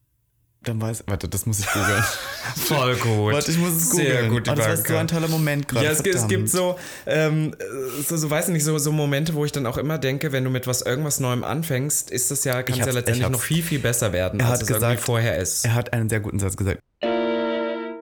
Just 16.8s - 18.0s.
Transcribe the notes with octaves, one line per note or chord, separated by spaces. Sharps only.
A#3 E4 F4 A#4 D5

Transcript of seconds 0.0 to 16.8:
Dann weiß, warte, das muss ich googeln. Voll gut. Warte, ich muss es googeln. Sehr gut, oh, das war so ein toller Moment gerade. Ja, es, gibt- es gibt so, ähm, so, so, weiß ich nicht, so, so Momente, wo ich dann auch immer denke, wenn du mit was irgendwas Neuem anfängst, ist das ja, kann es ja letztendlich noch viel, viel besser werden, Er als es irgendwie gesagt, vorher ist. Er hat einen sehr guten Satz gesagt.